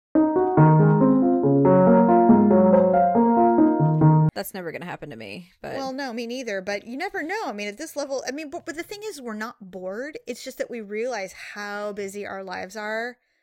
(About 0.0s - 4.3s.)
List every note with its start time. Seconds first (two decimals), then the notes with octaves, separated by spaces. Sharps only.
0.15 D#4
0.36 F#4
0.57 D#3
0.79 G#3
1.01 C4
1.22 F4
1.43 C#3
1.65 F#3
1.86 A#3
2.08 F4
2.29 G#2
2.51 F#3
2.73 C5
2.93 F5
3.15 A#3
3.37 F4
3.58 D#4
3.79 D#3
4.01 D#3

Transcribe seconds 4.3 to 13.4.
that's never gonna happen to me but Well, no, me neither. But you never know. I mean, at this level, I mean, but, but the thing is, we're not bored. It's just that we realize how busy our lives are